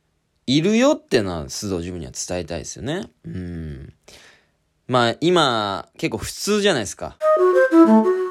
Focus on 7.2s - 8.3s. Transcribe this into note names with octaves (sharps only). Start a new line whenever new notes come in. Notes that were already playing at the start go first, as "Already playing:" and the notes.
D#5
F#4
C5
E4
A3
F#4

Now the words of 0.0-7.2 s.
いるよってのは、須藤自分には伝えたいですよね。うん。まあ、今、結構普通じゃないですか。